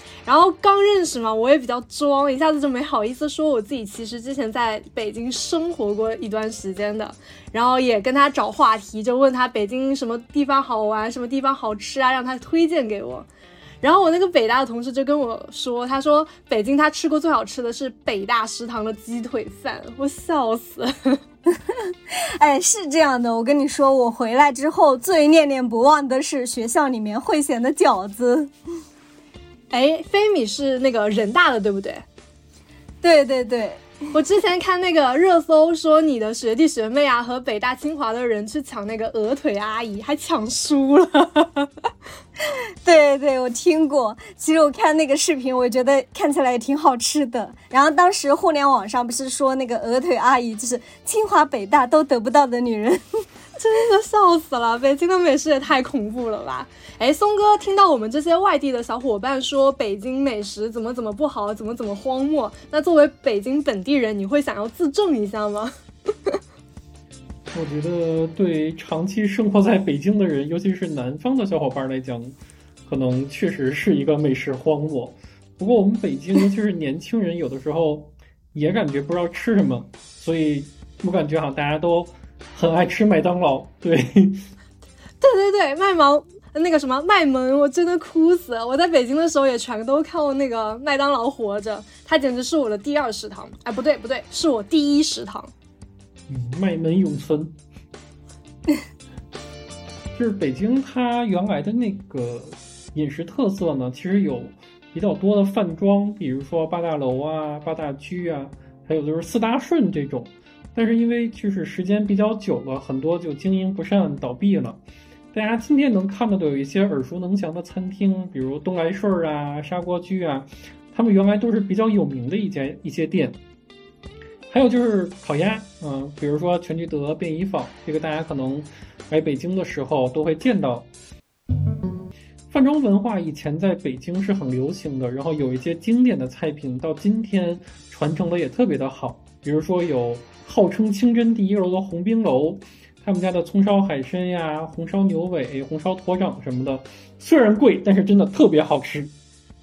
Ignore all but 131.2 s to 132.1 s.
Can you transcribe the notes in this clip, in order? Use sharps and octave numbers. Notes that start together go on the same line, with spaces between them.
G2 D3 B3
A3
F#3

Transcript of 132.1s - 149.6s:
饭庄文化以前在北京是很流行的，然后有一些经典的菜品到今天传承的也特别的好，比如说有。号称清真第一楼的红冰楼，他们家的葱烧海参呀、红烧牛尾、红烧驼掌什么的，虽然贵，但是真的特别好吃。